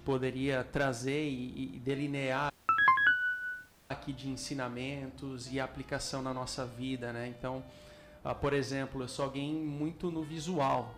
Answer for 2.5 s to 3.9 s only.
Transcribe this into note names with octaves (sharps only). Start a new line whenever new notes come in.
E6
G#6
C6
G#6
F#6